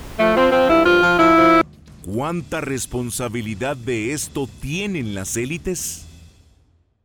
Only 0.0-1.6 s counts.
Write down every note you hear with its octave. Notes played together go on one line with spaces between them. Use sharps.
F3 A3
F3 C4
F3 C4
G2 E4
F3 F4
F3
F3 E4
F3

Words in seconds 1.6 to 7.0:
¿Cuánta responsabilidad de esto tienen las élites?